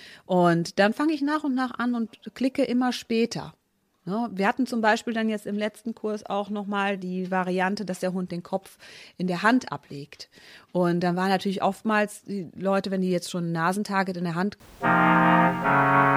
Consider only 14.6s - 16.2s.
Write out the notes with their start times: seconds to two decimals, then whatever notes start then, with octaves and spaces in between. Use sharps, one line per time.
14.82 C3 F3 A#3 D#4
15.63 C#3 F#3 A3 C#4